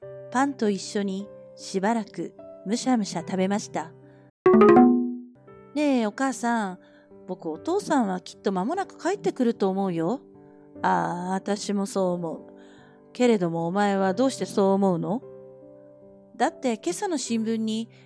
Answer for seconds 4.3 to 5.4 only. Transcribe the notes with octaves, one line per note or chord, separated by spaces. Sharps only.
F#4
A3
G#4
F4
B3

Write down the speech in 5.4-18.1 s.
ねえ、お母さん、僕お父さんはきっと間もなく帰ってくると思うよ。ああ、私もそう思う。けれどもお前はどうしてそう思うの？だって今朝の新聞に